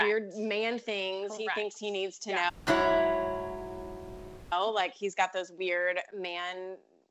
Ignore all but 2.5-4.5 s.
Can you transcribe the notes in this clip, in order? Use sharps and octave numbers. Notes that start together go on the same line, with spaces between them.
G#2 F#3 D4 E4 C#5